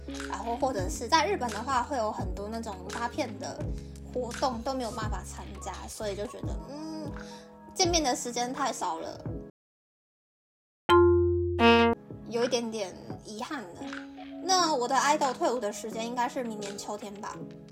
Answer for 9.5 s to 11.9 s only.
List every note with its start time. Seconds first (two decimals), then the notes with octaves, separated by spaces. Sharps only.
10.89 F2 F4 C6
11.60 A#3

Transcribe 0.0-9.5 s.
然后或者是在日本的话，会有很多那种发片的活动都没有办法参加，所以就觉得嗯，见面的时间太少了，